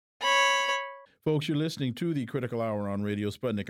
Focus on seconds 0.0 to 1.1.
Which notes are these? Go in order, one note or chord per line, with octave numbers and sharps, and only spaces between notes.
C#5 B5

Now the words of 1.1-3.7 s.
Folks, you're listening to the Critical Hour on Radio Sputnik.